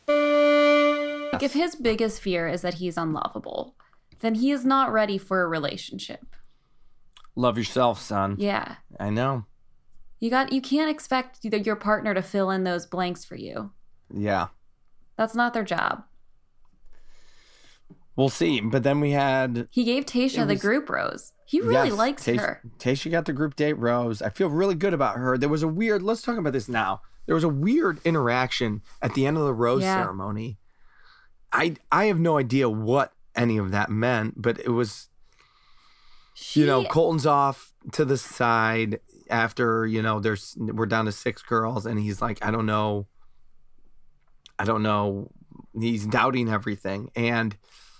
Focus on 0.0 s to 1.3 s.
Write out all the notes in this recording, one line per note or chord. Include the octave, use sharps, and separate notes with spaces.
D4